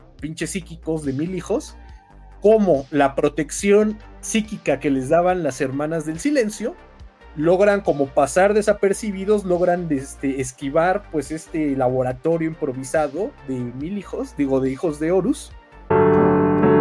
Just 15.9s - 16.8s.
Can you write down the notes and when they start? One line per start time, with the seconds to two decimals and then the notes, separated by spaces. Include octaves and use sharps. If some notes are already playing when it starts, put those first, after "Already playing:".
Already playing: A1 G2 D3 F#3 A3
16.18 A1
16.62 D3 F#3 A3